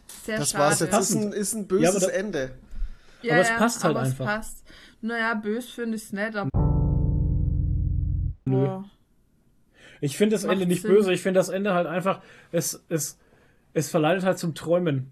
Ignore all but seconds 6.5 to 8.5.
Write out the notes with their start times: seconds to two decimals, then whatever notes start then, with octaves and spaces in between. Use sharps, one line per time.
6.54 F1 B1 F2 D3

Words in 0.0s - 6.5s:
sehr Das schade. war's jetzt. Das ist ein, ist ein Ja, böses aber da- Ende. Ja, Aber es ja, passt halt aber einfach. Es passt. Naja, bös finde ich es nicht, aber.